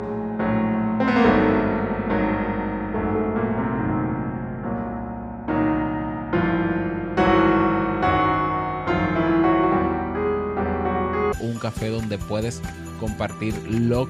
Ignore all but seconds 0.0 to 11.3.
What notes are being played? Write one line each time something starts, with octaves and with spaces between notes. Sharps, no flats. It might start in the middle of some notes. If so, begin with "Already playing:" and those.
Already playing: A#1 A2 F#3 G#3
A#1 A2 F#3
C4
B3
A#3
G#1 G2 D#3 F#3 A3
G#1 G2 D#3 F#3
G#1 F#2 D#3 A3
A3
A#2 A#3
C3 C4
G#1 F#2 D#3
C2 A#2 F#3
C2 A#2 D#3 F#3 D#4
G#1 G2 E3 F3 F4
G#1 G2 E3 F#3 F#4
G#1 F#2 D#3 F#3 F#4
G#1 F#2 D#3 F3 F4
E3 E4
F#3 F#4
F#4
E2 B2 F#3 G3 G4
G#3 G#4
E2 B2 F#3 G3 G4
F#3 F#4
G#3 G#4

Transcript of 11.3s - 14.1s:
a un Café, donde puedes compartir lo